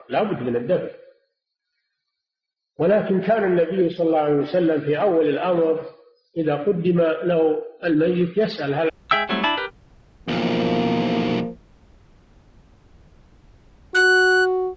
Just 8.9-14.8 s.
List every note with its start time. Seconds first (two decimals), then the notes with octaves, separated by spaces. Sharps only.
9.11 G#3 G#4 E5 G5 E6
9.29 F#3 G3 A3 C4 E4
9.43 D4 E4 A5 B5
9.57 G4 A#4 B4
10.28 B1 E2 F3 A#3
13.95 F#4 F#6